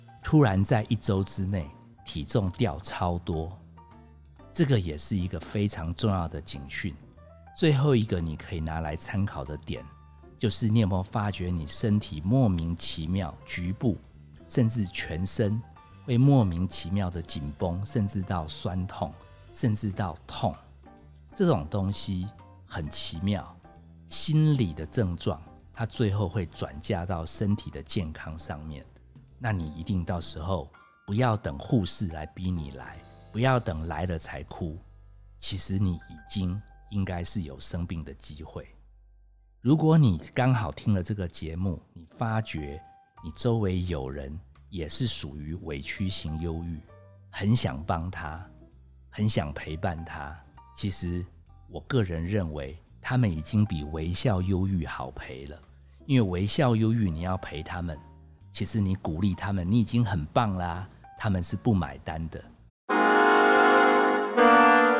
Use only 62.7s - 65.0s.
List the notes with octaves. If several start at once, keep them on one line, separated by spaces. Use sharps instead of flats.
G#3 A#3 C4 D#4 F4 F#4
A#3 B3 D4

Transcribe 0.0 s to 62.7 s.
突然在一周之内体重掉超多，这个也是一个非常重要的警讯。最后一个你可以拿来参考的点，就是你有没有发觉你身体莫名其妙局部，甚至全身会莫名其妙的紧绷，甚至到酸痛，甚至到痛，这种东西很奇妙。心理的症状，它最后会转嫁到身体的健康上面。那你一定到时候不要等护士来逼你来，不要等来了才哭。其实你已经应该是有生病的机会。如果你刚好听了这个节目，你发觉你周围有人也是属于委屈型忧郁，很想帮他，很想陪伴他。其实我个人认为。他们已经比微笑忧郁好陪了，因为微笑忧郁你要陪他们，其实你鼓励他们，你已经很棒啦，他们是不买单的。